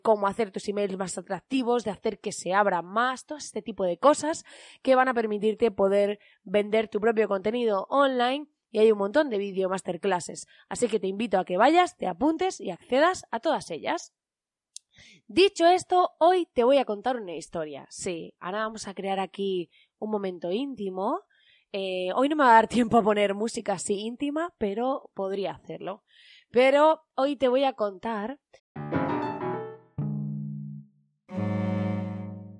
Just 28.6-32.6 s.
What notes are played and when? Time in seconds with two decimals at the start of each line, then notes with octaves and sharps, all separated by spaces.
28.76 D2
28.92 G#1 F2 C#3 C4 E4
29.08 A#1 B2 D4 A#5
29.22 A1 A5
29.40 B2 E3 F#3
29.53 A4
29.98 D3 G#3
31.30 G#2 F#3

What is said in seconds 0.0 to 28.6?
cómo hacer tus emails más atractivos, de hacer que se abran más, todo este tipo de cosas que van a permitirte poder vender tu propio contenido online y hay un montón de video masterclasses. Así que te invito a que vayas, te apuntes y accedas a todas ellas. Dicho esto, hoy te voy a contar una historia. Sí, ahora vamos a crear aquí un momento íntimo. Eh, hoy no me va a dar tiempo a poner música así íntima, pero podría hacerlo. Pero hoy te voy a contar